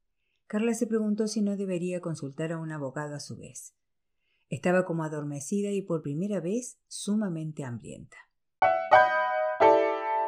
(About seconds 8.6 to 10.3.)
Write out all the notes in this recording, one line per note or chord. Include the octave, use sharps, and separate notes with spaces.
E5 F#5
D#5 F#5 B5 G6
E4 G4 A4 D5